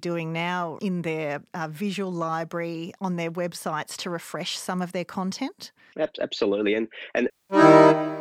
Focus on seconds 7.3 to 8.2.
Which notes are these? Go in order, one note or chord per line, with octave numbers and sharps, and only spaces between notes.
D#3 G3 D#4 E4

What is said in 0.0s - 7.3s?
doing now in their uh, visual library, on their websites to refresh some of their content. Absolutely. And, and,